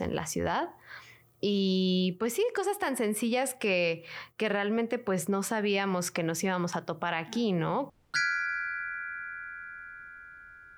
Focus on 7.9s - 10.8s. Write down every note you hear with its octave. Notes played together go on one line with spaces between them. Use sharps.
F6 F#6 G#6 B6 D7